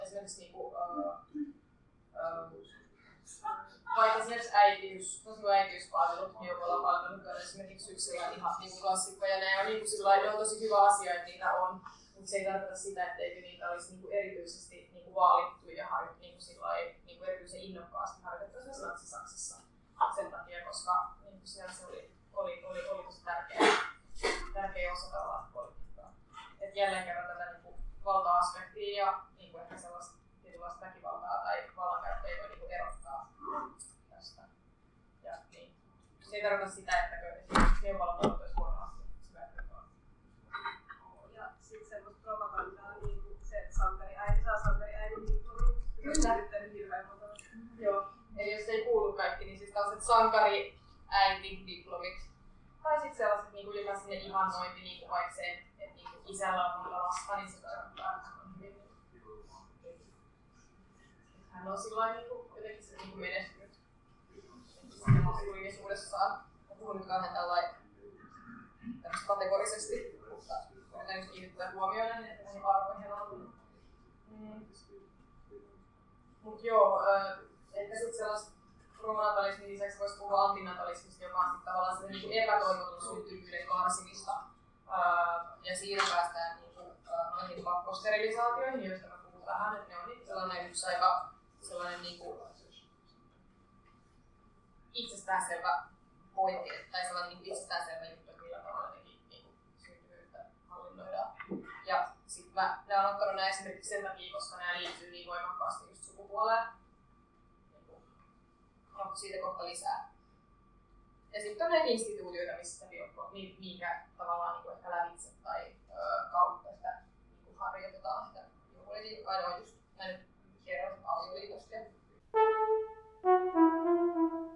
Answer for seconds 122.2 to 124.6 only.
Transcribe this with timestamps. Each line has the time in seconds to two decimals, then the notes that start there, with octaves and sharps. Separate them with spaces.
122.35 A4
123.25 F#4
123.55 E4
123.84 F4
124.14 E4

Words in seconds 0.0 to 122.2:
esimerkiksi niin kuin, uh, uh, vaikka esimerkiksi äitiys, äitiyspalvelut, neuvolapalvelut on esimerkiksi yksi ihan niin kuin klassikko, ja ne on, niin kuin, sillä, on tosi hyvä asia, että niitä on, mutta se ei tarkoita sitä, etteikö niitä olisi niin kuin erityisesti niin kuin vaalittu ja harjoitettu niin kuin sillä niin kuin erityisen innokkaasti harjoitettu esimerkiksi Saksassa sen takia, koska niin kuin siellä se oli, oli, oli, oli tosi tärkeä, tärkeä osa tällaista politiikkaa. Et jälleen kerran tätä niin kuin valta-aspektia ja niin kuin ehkä sellaista tietynlaista väkivaltaa tai vallankäyttöä ei voi niin kuin erottaa tästä. Ja, niin. Se ei tarkoita sitä, että esimerkiksi neuvolapalvelut olisi huono asia sit semmoista propagandaa, niin kuin se sankari äiti saa sankari äidin titulin, jos näyttänyt hirveän monta. Joo. Eli jos ei kuulu kaikki, niin siis tällaiset sankari äiti diplomit. Tai sitten sellaiset niin ylipäänsä ne ihannointi, niin kuin vaikka se, että niin kuin isällä on monta lasta, niin se tarkoittaa, että on hyvin. Hän on sillä niin kuin, jotenkin se niin kuin menestynyt. Että siinä maskuliinisuudessaan. Mä puhun nyt tällä lailla kategorisesti, mutta yritän kiinnittää huomioon että näihin arvoihin. Mm. Mut joo, äh, ehkä sitten sellaista pronatalismin lisäksi voisi puhua antinatalismista, joka on tavallaan se niin epätoivotun syntyvyyden karsimista. Äh, ja siinä päästään niin kuin, äh, noihin pakkosterilisaatioihin, joista mä puhun vähän, että ne on niin sellainen yksi aika sellainen niin kuin itsestäänselvä pointti, tai sellainen niin itsestäänselvä juttu, että tavalla nekin niin kuin, syntyvyyttä hallinnoidaan. Ja sitten mä, mä olen ottanut nämä esimerkiksi sen takia, koska nämä liittyy niin voimakkaasti just sukupuoleen. No, siitä kohta lisää. Ja sitten on näitä instituutioita, missä minkä tavallaan niin kuin ehkä lävitse tai ö, kautta sitä niin kuin harjoitetaan sitä politiikkaa. Ne on just näin kerroin avioliitosta ja